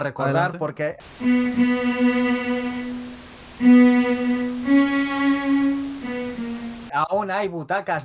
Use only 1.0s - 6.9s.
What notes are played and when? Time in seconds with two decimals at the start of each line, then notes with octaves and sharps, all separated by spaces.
1.22 B3
1.56 B3
3.62 B3
4.65 C#4
6.02 B3
6.37 A#3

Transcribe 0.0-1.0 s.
recordar, porque